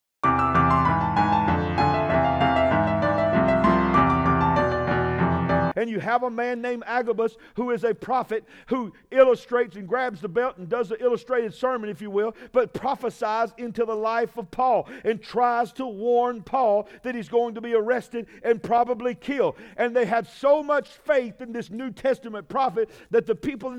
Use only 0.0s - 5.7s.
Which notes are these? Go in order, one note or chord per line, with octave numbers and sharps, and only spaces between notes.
E2 C3 E3 D6
E6
E2 C3 E3 D6
C6
G#2 E3 B5
A5
G#2 E3 G#5
A5
F2 D3 F3
F2 D3 F3 G#5
E5
E2 C3 E3 E5
F5
E2 C3 E3 F5
E5
G#2 E3 E5
E5
G#2 E3 D5
E5
C2 C3 F3 E5
E5
C2 C3 F3 C6
E2 C3 E3 D6
D6
E2 C3 E3 D6
A5
E2 B2 D5
D5
E2 B2
F2 C3 E3
C3 E3 D5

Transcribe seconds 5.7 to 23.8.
And you have a man named Agabus who is a prophet who illustrates and grabs the belt and does an illustrated sermon, if you will, but prophesies into the life of Paul and tries to warn Paul that he's going to be arrested and probably killed. And they so so much faith in this New Testament prophet that the people in